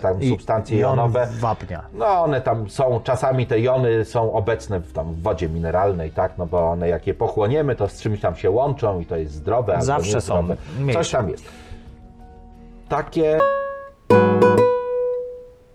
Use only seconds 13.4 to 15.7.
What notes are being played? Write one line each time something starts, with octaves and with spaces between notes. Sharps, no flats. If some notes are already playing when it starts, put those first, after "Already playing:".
Already playing: C#5
G#2 F#3 B4
B4
B4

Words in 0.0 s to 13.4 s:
tam I substancje jon jonowe. wapnia. No one tam są, czasami te jony są obecne w, tam, w wodzie mineralnej, tak, no bo one jak je pochłoniemy, to z czymś tam się łączą i to jest zdrowe Zawsze są. Coś tam jest. Takie